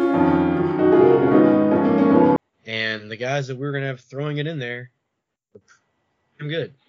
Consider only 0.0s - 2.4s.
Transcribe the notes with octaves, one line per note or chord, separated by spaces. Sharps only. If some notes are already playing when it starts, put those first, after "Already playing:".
Already playing: C#4 F4
F2 D#3
F#2 D#3
D#4 F#4
C#2 B2 F4 G#4
F#4 A#4
F#4 A#4
C#4 F4
G#2 D#3 B3 D#4
G#2 F3 C#4 F4
A#3
A#3 C#4
D#2 C#3 F3 B3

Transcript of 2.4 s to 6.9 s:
And the guys that we're going to have throwing it in there, I'm good.